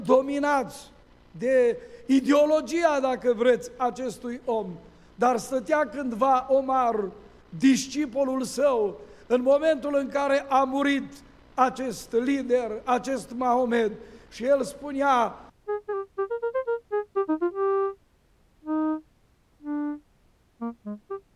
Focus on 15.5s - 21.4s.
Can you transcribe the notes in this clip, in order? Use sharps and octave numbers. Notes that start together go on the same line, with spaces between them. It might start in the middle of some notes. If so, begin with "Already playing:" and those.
G#4
G#4
G4
G4
A#4
A#4
C5
A#4
G#4
G4
D#4
F4
G4
D#4
D4
A#3
G#3
G4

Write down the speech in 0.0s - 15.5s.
dominați de ideologia, dacă vreți, acestui om. Dar stătea cândva Omar, discipolul său, în momentul în care a murit acest lider, acest Mahomed, și el spunea,